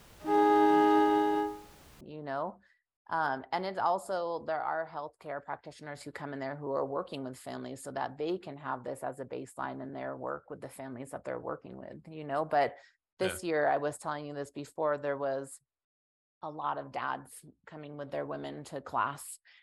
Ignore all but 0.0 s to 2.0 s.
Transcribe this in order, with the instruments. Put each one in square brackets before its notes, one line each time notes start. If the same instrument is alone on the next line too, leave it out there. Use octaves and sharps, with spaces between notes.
[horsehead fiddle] D#4 G#4